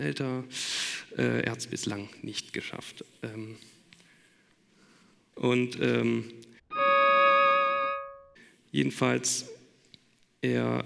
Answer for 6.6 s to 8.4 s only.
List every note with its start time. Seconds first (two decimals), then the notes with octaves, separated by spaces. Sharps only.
6.76 C#5 D#6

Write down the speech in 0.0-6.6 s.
älter. Äh, er hat es bislang nicht geschafft. Ähm, und ähm,